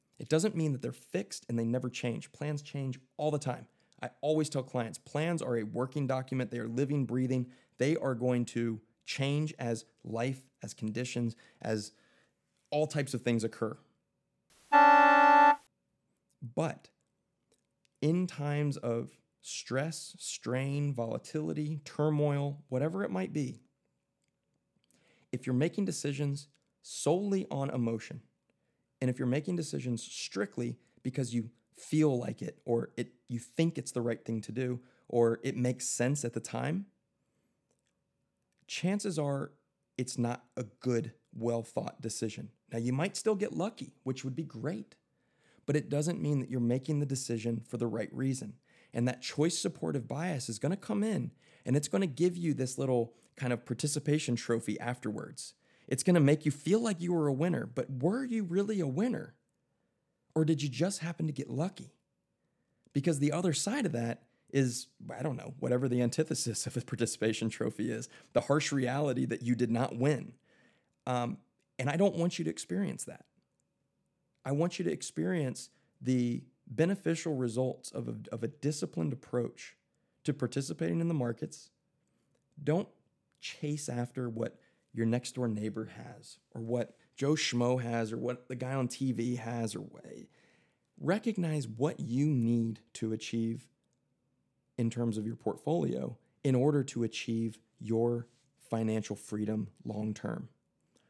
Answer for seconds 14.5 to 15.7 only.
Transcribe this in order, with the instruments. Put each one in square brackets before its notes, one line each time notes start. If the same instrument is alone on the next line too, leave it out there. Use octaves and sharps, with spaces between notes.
[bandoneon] C#4 D4 A5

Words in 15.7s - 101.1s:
But in times of stress, strain, volatility, turmoil, whatever it might be, if you're making decisions solely on emotion, and if you're making decisions strictly because you feel like it or it you think it's the right thing to do or it makes sense at the time, chances are it's not a good, well thought decision. Now, you might still get lucky, which would be great, but it doesn't mean that you're making the decision for the right reason. And that choice supportive bias is going to come in and it's going to give you this little kind of participation trophy afterwards. It's going to make you feel like you were a winner, but were you really a winner? Or did you just happen to get lucky? Because the other side of that is, I don't know, whatever the antithesis of a participation trophy is, the harsh reality that you did not win. Um, and I don't want you to experience that. I want you to experience the beneficial results of a, of a disciplined approach to participating in the markets. Don't chase after what your next door neighbor has or what Joe Schmo has or what the guy on TV has or way. Recognize what you need to achieve in terms of your portfolio in order to achieve your financial freedom long term.